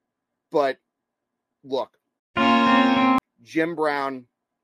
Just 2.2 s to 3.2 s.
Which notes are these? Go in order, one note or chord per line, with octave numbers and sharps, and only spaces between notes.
A#3 C#4 F4
C4
C4